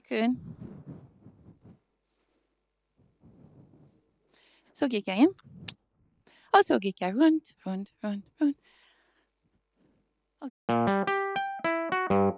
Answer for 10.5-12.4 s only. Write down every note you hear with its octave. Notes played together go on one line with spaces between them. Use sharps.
A#2
G3
G4
G5
E4
F#4
G2